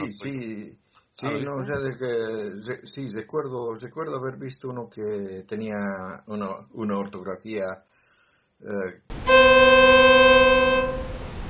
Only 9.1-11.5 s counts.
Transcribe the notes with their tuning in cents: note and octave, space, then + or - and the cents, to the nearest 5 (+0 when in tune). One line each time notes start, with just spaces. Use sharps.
B3 +35 C5 +0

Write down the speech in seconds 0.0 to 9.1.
pues, sí. Sí, de que, sí, recuerdo, recuerdo haber visto uno que tenía una, una ortografía eh,